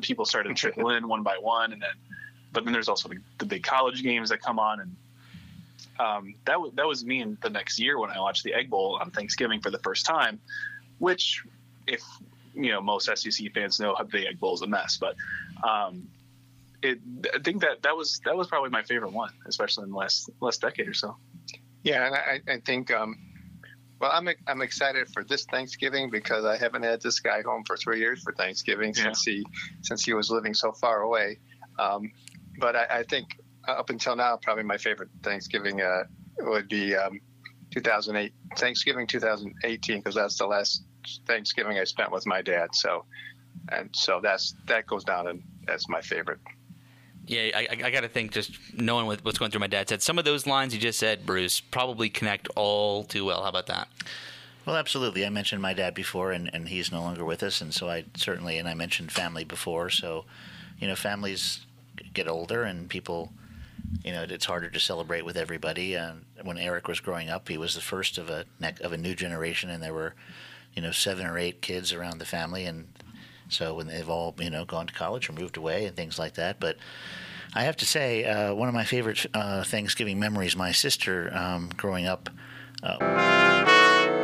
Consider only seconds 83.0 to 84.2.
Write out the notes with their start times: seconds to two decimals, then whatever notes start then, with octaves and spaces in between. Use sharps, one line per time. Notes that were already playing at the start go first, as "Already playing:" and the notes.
Already playing: F2 C3 E3 G3
83.17 F4
83.65 D#3 F#3 B3 E4 F#4 A4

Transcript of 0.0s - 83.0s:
then people started to trickle in one by one, and then, but then there's also the, the big college games that come on, and um, that was that was me in the next year when I watched the Egg Bowl on Thanksgiving for the first time, which, if you know, most SEC fans know the Egg Bowl is a mess, but um, it I think that that was that was probably my favorite one, especially in the last last decade or so. Yeah, and I, I think, um, well, I'm I'm excited for this Thanksgiving because I haven't had this guy home for three years for Thanksgiving Yeah. since he since he was living so far away. Um, but I, I think up until now, probably my favorite Thanksgiving uh, would be um, 2008 Thanksgiving 2018 because that's the last Thanksgiving I spent with my dad. So, and so that's that goes down and as my favorite. Yeah, I, I, got to think just knowing what, what's going through my dad's head. Some of those lines you just said, Bruce, probably connect all too well. How about that? Well, absolutely. I mentioned my dad before, and, and he's no longer with us, and so I certainly, and I mentioned family before. So, you know, families get older, and people, you know, it's harder to celebrate with everybody. And when Eric was growing up, he was the first of a of a new generation, and there were, you know, seven or eight kids around the family, and so when they've all, you know, gone to college or moved away and things like that, but. I have to say, uh, one of my favorite uh, Thanksgiving memories. My sister, um, growing up, uh,